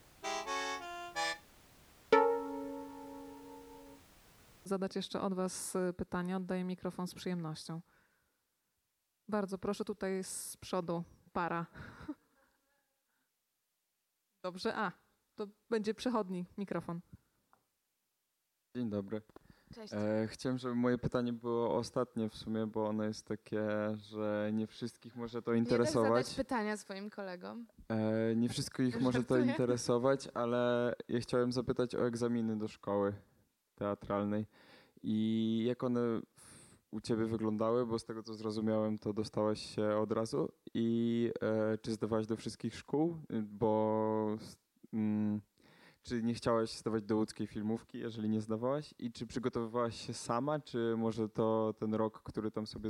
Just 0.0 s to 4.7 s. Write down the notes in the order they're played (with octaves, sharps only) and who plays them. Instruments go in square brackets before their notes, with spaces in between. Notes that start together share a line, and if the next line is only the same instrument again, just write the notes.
[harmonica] G#3 E4 G4
C#4 F#4 A4
F4
E3 D5 G#5
[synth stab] C#4 A4 A#4